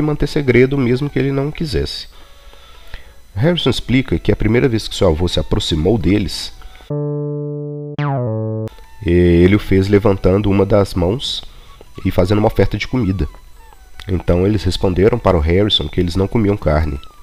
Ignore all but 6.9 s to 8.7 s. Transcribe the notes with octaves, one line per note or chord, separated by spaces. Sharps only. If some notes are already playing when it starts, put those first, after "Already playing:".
Already playing: D3
D3
C#3
B2
A2